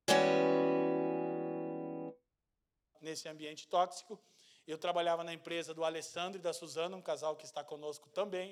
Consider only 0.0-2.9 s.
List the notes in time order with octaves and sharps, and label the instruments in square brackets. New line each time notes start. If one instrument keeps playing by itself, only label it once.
[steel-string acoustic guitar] E3 G3 G#3 B3 C#4 F#4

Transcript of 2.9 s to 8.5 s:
nesse ambiente tóxico, eu trabalhava na empresa do Alessandro e da Suzana, um casal que está conosco também.